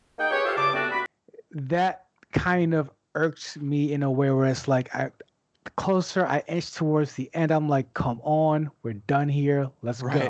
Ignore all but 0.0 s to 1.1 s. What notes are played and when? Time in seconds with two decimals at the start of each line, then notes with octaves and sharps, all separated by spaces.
0.19 A#3 D#4 G#4 F#5 G5
0.31 G4 G#4 B4 C#5
0.45 F4 G4 A4 C5 E5 F5
0.57 E2 G2 C#3 A5 D6
0.73 G3 A3 B3 C4 D4 F#4
0.92 F#4 B5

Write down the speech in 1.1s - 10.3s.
that kind of irks me in a way where it's like I the closer I inch towards the end, I'm like, come on, we're done here. Let's Right.